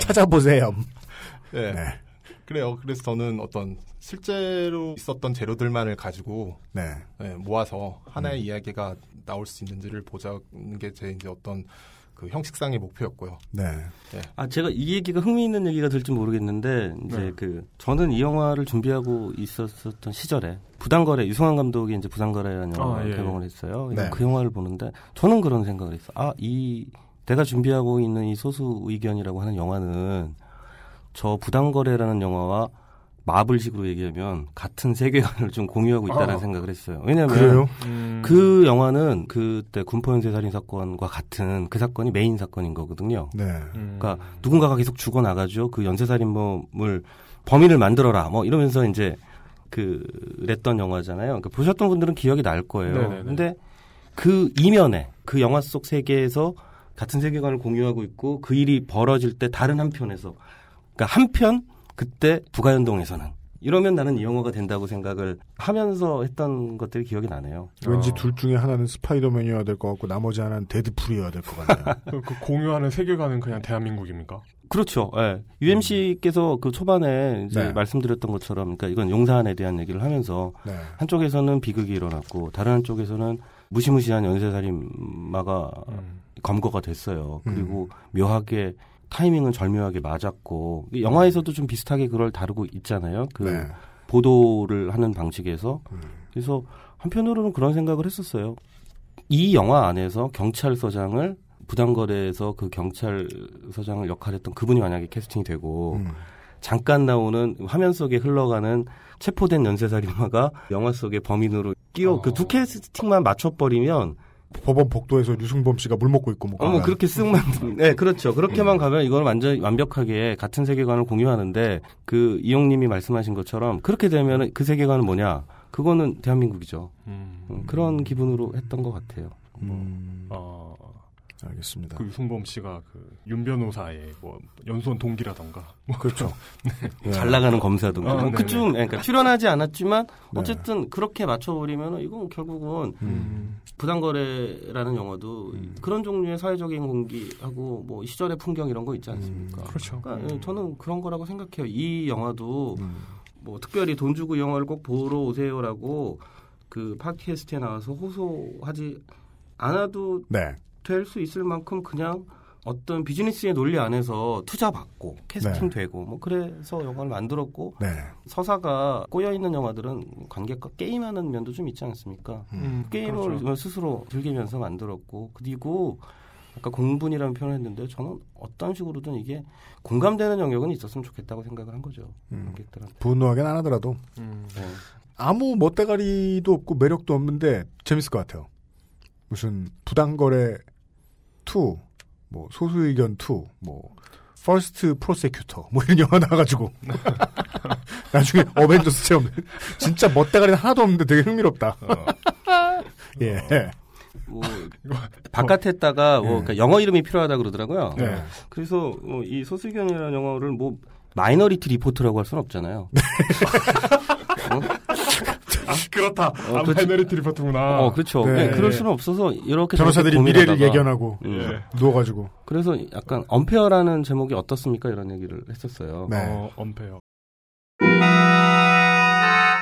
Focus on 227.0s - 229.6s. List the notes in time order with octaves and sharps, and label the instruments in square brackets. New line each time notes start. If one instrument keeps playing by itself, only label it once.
[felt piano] F3 G3 [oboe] A#4 [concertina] B4
[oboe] E5 [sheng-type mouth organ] F#5 A#5 D#6
[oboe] A4 [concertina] C5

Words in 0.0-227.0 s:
찾아보세요. 네. 네. 그래요. 그래서 저는 어떤 실제로 있었던 재료들만을 가지고 네. 네, 모아서 하나의 이야기가 나올 수 있는지를 보자는 게 제 이제 어떤 그 형식상의 목표였고요. 네. 네. 아, 제가 이 얘기가 흥미있는 얘기가 될지 모르겠는데, 이제 네. 그, 저는 이 영화를 준비하고 있었었던 시절에, 부당거래, 유승환 감독이 이제 부당거래라는 영화를 아, 예. 개봉을 했어요. 네. 그 영화를 보는데, 저는 그런 생각을 했어요. 아, 이, 내가 준비하고 있는 이 소수 의견이라고 하는 영화는, 저 부당거래라는 영화와 마블식으로 얘기하면 같은 세계관을 좀 공유하고 있다는 아. 생각을 했어요. 왜냐면 그래요? 음. 그 영화는 그때 군포연쇄 살인 사건과 같은 그 사건이 메인 사건인 거거든요. 네. 그러니까 누군가가 계속 죽어 나가죠. 그 연쇄살인범을 범인을 만들어라 뭐 이러면서 이제 그랬던 영화잖아요. 그러니까 보셨던 분들은 기억이 날 거예요. 네네네. 근데 그 이면에 그 영화 속 세계에서 같은 세계관을 공유하고 있고 그 일이 벌어질 때 다른 한편에서 그러니까 한편 그때 부가연동에서는 이러면 나는 이 영화가 된다고 생각을 하면서 했던 것들이 기억이 나네요. 왠지 둘 중에 하나는 스파이더맨이어야 될 것 같고 나머지 하나는 데드풀이어야 될 것 같네요. 그, 그 공유하는 세계관은 그냥 대한민국입니까? 그렇죠. 예. UMC께서 그 초반에 이제 네. 말씀드렸던 것처럼, 그러니까 이건 용산에 대한 얘기를 하면서 네. 한쪽에서는 비극이 일어났고 다른 한쪽에서는 무시무시한 연쇄살인마가 검거가 됐어요. 그리고 묘하게 타이밍은 절묘하게 맞았고 이 영화에서도 좀 비슷하게 그걸 다루고 있잖아요. 그 네. 보도를 하는 방식에서 그래서 한편으로는 그런 생각을 했었어요. 이 영화 안에서 경찰서장을 부당거래에서 그 경찰서장을 역할했던 그분이 만약에 캐스팅이 되고 음. 잠깐 나오는 화면 속에 흘러가는 체포된 연쇄살인마가 영화 속의 범인으로 끼워 그두 캐스팅만 맞춰버리면 법원 복도에서 유승범 씨가 물 먹고 있고 뭐. 어머 그렇게 쓱만 네 그렇죠. 그렇게만 가면 이거는 완전 완벽하게 같은 세계관을 공유하는데 그 이용님이 말씀하신 것처럼 그렇게 되면 그 세계관은 뭐냐? 그거는 대한민국이죠. 음, 그런 기분으로 했던 것 같아요. 음. 어, 알겠습니다. 그 유승범 씨가 그 윤 변호사의 뭐 연수원 동기라던가. 뭐 그렇죠. 네. 잘 나가는 검사도 아, 뭐 네네. 그쯤 그러니까 출연하지 않았지만 네. 어쨌든 그렇게 맞춰버리면 이건 결국은 음. 부당거래라는 영화도 그런 종류의 사회적인 공기하고 뭐 시절의 풍경 이런 거 있지 않습니까? 그렇죠. 그러니까 예, 저는 그런 거라고 생각해요. 이 영화도 음. 뭐 특별히 돈 주고 이 영화를 꼭 보러 오세요라고 그 팟캐스트에 나와서 호소하지 않아도 네. 될 수 있을 만큼 그냥 어떤 비즈니스의 논리 안에서 투자 받고 캐스팅 되고 뭐 그래서 영화를 만들었고 네. 서사가 꼬여 있는 영화들은 관객과 게임하는 면도 좀 있지 않습니까? 음, 게임을 그렇죠. 스스로 즐기면서 만들었고 그리고 아까 공분이라는 표현을 했는데 저는 어떤 식으로든 이게 공감되는 영역은 있었으면 좋겠다고 생각을 한 거죠. 관객들한테. 분노하긴 안 하더라도 음. 네. 아무 멋대가리도 없고 매력도 없는데 재밌을 것 같아요. 무슨 부당거래 2, 뭐 소수의견 2, 뭐 First Prosecutor 뭐 이런 영화 나와가지고 나중에 Avengers처럼 진짜 멋대가리는 하나도 없는데 되게 흥미롭다. 예. 뭐 바깥에다가 뭐 예. 그러니까 영어 이름이 필요하다 그러더라고요. 네. 그래서 어, 이 소수의견이라는 영어를 뭐 Minority Report라고 할 수는 없잖아요. 아, 그렇다. 어, 아, 그렇지. Minority Report구나. 어, 그렇죠. 네. 네, 그럴 수는 없어서 이렇게 변호사들이 미래를 예견하고 음. 누워가지고 그래서 약간 unfair라는 제목이 어떻습니까 이런 얘기를 했었어요. 네. 어, unfair.